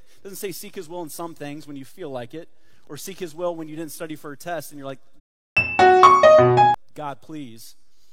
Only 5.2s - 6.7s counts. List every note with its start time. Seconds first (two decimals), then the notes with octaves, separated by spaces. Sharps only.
5.57 E7
5.79 F#4
6.03 C#6
6.23 D#5
6.38 B2
6.57 G#5